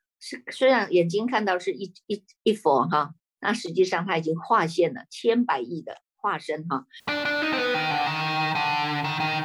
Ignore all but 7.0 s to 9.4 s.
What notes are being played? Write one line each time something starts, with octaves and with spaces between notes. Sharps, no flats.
D4
D4
D#4
C4
B3
D#3
D3
D#3
D3
D#3
D#3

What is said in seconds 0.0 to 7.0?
是虽然眼睛看到是一一一佛哈，那实际上他已经化现了千百亿的化身哈，